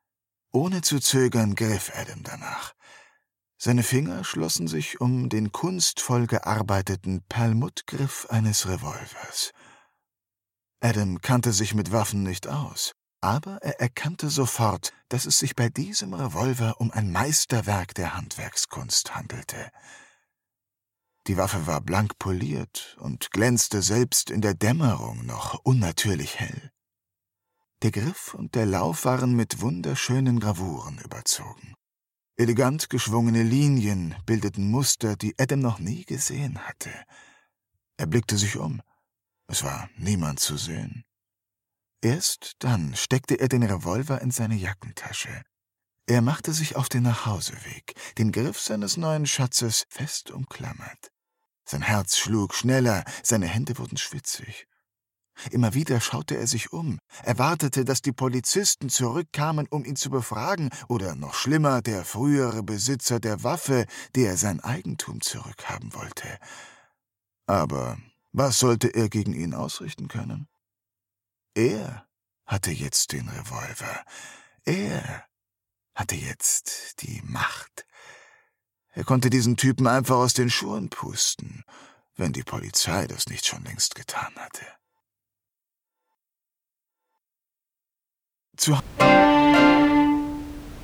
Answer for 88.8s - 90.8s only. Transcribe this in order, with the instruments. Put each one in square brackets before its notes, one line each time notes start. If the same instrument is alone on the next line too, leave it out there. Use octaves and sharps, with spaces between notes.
[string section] D3 D4 [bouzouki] G3 C4 F4
[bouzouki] G3 C4 F4